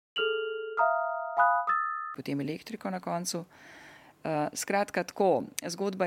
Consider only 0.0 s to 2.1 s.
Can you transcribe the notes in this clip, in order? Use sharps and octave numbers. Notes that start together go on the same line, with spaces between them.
G#4 A4 F6 F7 F#7
E5 F5 A#5 D#6 F6
F5 G#5 B5 D#6 F#6
D#6 E6 A6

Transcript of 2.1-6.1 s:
potem elektriko na koncu. Uh, skratka, tako, zgodba